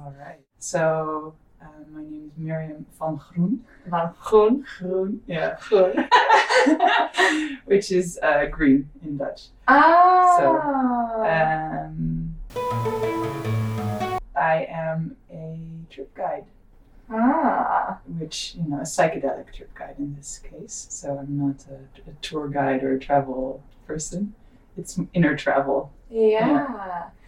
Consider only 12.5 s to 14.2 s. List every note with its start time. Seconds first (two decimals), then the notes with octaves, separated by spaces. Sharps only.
12.56 B4
12.71 A#2
12.85 A4
13.03 E4
13.23 C#3
13.45 A2
13.77 G#2
14.00 F#4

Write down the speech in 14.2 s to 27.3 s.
I am a trip guide, ah. which, you know, a psychedelic trip guide in this case. So I'm not a, a tour guide or a travel person. It's inner travel, Yeah.